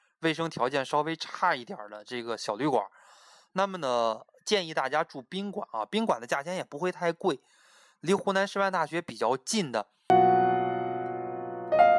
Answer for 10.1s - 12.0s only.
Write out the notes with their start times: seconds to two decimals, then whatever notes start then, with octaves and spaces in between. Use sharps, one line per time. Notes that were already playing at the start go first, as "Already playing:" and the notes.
Already playing: B2 F#3 F4 F#4 F#5
11.72 D#5
11.79 F5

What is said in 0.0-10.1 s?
卫生条件稍微差一点的这个小旅馆。那么呢，建议大家住宾馆啊，宾馆的价钱也不会太贵，离湖南师范大学比较近的。